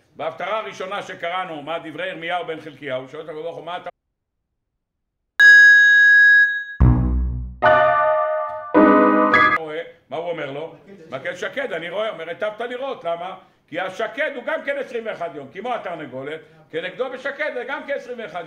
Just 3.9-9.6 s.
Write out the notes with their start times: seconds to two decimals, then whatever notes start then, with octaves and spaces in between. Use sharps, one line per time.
5.40 G#6
6.80 B1
7.62 D#5 F5 A5 D6 F#6 A6
8.74 G#3 C4 D4 D#4 B4
9.32 D6 D#6 G#6 B6 C7